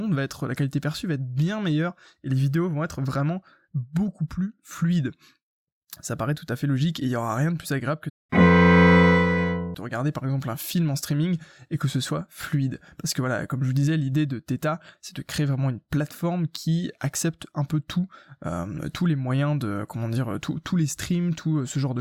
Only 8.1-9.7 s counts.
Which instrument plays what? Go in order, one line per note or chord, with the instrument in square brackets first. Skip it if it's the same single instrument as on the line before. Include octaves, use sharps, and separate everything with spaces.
[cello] F2 B4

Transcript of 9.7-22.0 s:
de regarder par exemple un film en streaming et que ce soit fluide. Parce que voilà, comme je vous disais, l'idée de Theta, c'est de créer vraiment une plateforme qui accepte un peu tout, euh, tous les moyens de, comment dire, tous les streams, tout euh, ce genre de